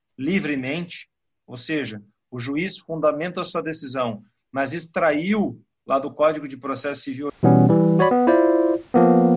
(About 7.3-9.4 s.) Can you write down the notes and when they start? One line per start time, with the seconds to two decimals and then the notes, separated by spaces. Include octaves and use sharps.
7.43 B2 E3 G3 B3 C#4
7.69 E3 G3
7.99 F#4 C#5 D5 B5
8.11 B3
8.27 E4 F4 C5 D5
8.94 F3 A#3 B3